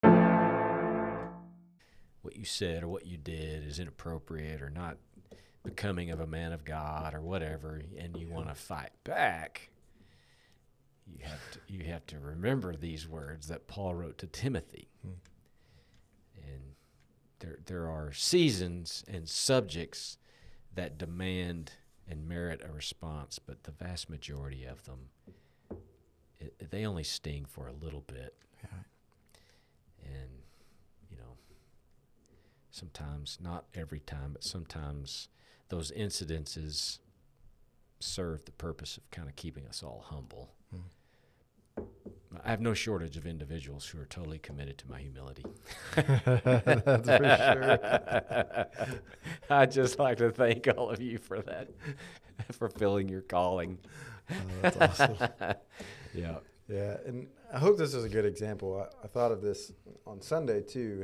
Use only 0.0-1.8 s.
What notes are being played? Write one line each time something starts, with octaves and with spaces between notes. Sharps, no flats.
A1 F3 A3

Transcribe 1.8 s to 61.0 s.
what you said or what you did is inappropriate or not becoming of a man of God or whatever, and you want to fight back, you have to you have to remember these words that Paul wrote to Timothy. Hmm. And there there are seasons and subjects that demand and merit a response, but the vast majority of them it, they only sting for a little bit. And you know, sometimes not every time, but sometimes those incidences serve the purpose of kind of keeping us all humble. Hmm. I have no shortage of individuals who are totally committed to my humility. That's for sure. I'd just like to thank all of you for that, for filling your calling. Oh, that's awesome. Yeah. Yeah, and I hope this is a good example. I, I thought of this on Sunday too.